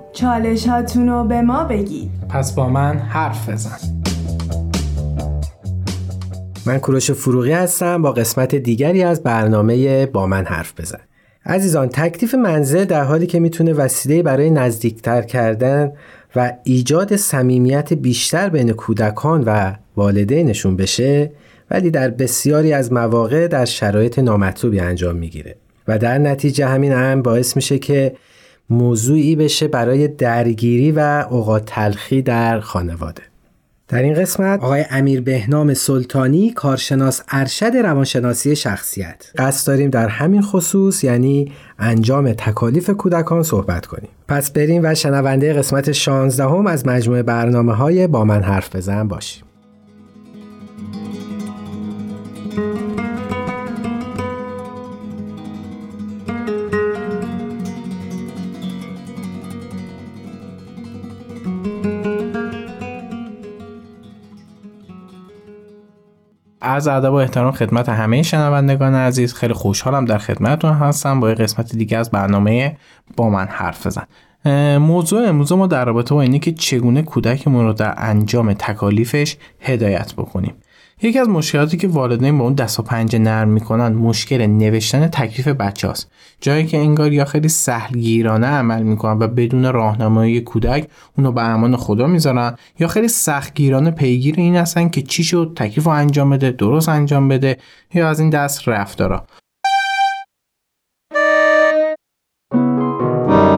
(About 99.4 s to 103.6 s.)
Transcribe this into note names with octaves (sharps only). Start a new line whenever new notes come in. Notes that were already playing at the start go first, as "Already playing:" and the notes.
G5
D#4 D5
C#3 B3 E4
G#4 C6
B2 D3 D#3
F#2 D3 G3 C#4 D#4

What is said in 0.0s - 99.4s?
چالش هاتونو به ما بگید. پس با من حرف بزن. من کوروش فروغی هستم با قسمت دیگری از برنامه با من حرف بزن. عزیزان تکلیف منزل در حالی که می‌تونه وسیله برای نزدیکتر کردن و ایجاد صمیمیت بیشتر بین کودکان و والدینشون بشه ولی در بسیاری از مواقع در شرایط نامطلوبی انجام می‌گیره. و در نتیجه همین هم باعث میشه که موضوعی بشه برای درگیری و اوقات تلخی در خانواده. در این قسمت آقای امیر بهنام سلطانی کارشناس ارشد روانشناسی شخصیت. قصد داریم در همین خصوص یعنی انجام تکالیف کودکان صحبت کنیم. پس بریم و شنونده قسمت 16 هم از مجموعه برنامه های با من حرف بزن باشیم. از ادب و احترام خدمت همه شنوندگان عزیز. خیلی خوشحالم در خدمتتون هستم. با قسمت دیگه از برنامه با من حرف بزن. موضوع امروز ما در رابطه با اینه که چگونه کودکمون رو در انجام تکالیفش هدایت بکنیم. یکی از مشکلاتی که والدین با اون دست و پنجه نرم می‌کنن مشکل نوشتن تکلیف بچه هست. جایی که انگار یا خیلی سهلگیرانه عمل می‌کنن و بدون راهنمایی کودک اونو به امان خدا می‌ذارن یا خیلی سختگیرانه پیگیر این هستن که چی شد تکلیف رو انجام بده درست انجام بده یا از این دست رفتارا.